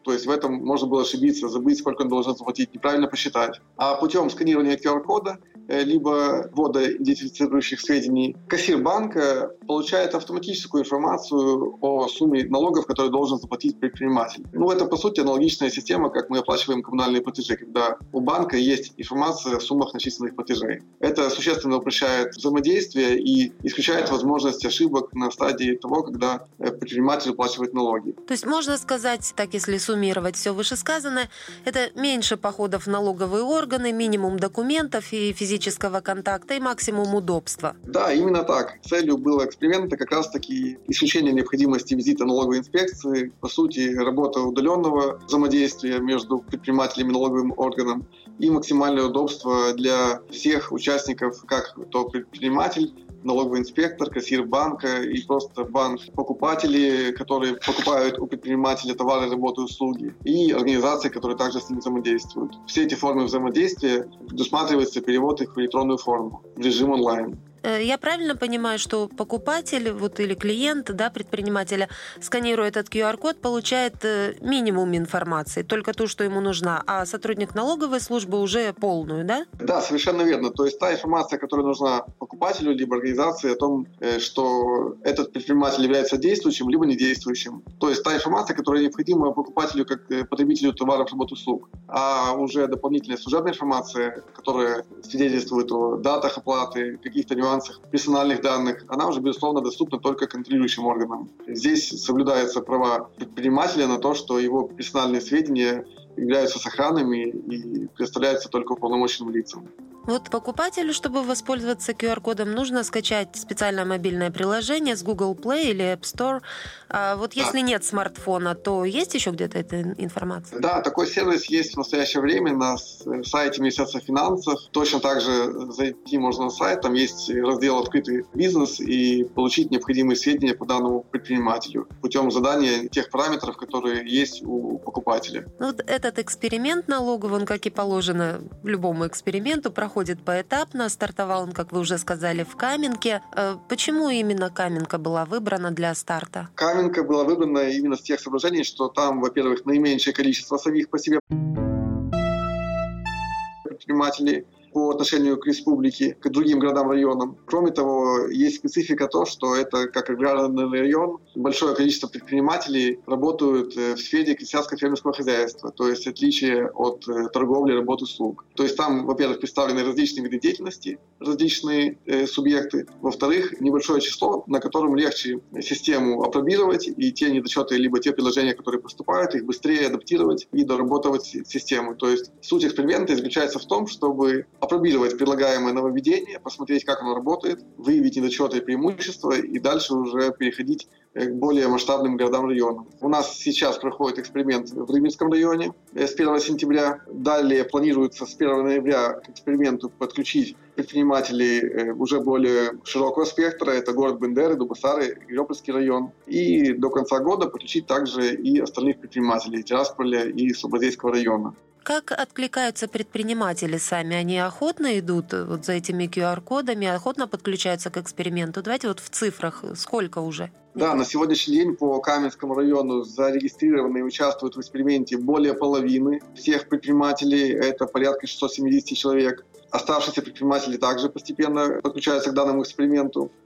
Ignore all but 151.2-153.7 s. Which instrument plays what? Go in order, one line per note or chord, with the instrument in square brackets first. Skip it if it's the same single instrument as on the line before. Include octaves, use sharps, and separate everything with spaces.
[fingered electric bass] C3 D#3
[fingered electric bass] F1 C4 [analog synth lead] A2
[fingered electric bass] A#1 F3 [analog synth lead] E5
[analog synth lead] A5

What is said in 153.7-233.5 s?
предпринимателей, по отношению к республике, к другим городам, районам. Кроме того, есть специфика то, что это как аграрный район, большое количество предпринимателей работают э, в сфере крестьянско-фермерского хозяйства, то есть отличие от э, торговли, работы, услуг. То есть там, во-первых, представлены различные виды деятельности, различные э, субъекты. Во-вторых, небольшое число, на котором легче систему опробировать, и те недочеты, либо те приложения, которые поступают, их быстрее адаптировать и доработать систему. То есть суть эксперимента заключается в том, чтобы опробировать предлагаемое нововведение, посмотреть, как оно работает, выявить недочеты и преимущества, и дальше уже переходить к более масштабным городам районам. У нас сейчас проходит эксперимент в Рыбинском районе с 1 сентября. Далее планируется с 1 ноября к эксперименту подключить предпринимателей э, уже более широкого спектра. Это город Бендеры, Дубасары, Геропольский район. И до конца года подключить также и остальных предпринимателей Тирасполя и Слободейского района. Как откликаются предприниматели сами? Они охотно идут вот за этими QR-кодами, охотно подключаются к эксперименту? Давайте вот в цифрах, сколько уже? Да, на сегодняшний день по Каменскому району зарегистрированы и участвуют в эксперименте более половины всех предпринимателей, это порядка 670 человек. Оставшиеся предприниматели также постепенно подключаются к данному эксперименту.